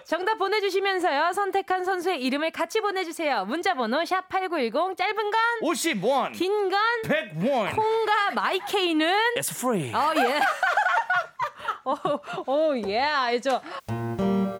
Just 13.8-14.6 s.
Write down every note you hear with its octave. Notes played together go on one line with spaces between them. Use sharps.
A#2
G3 A#3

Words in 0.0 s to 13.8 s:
정답 보내주시면서요. 선택한 선수의 이름을 같이 보내주세요. 문자번호 샵 #8910 짧은 건 50원, 긴 건 100원. 콩과 마이케이는 It's free. 어 예. 오, 오, 예, 알죠.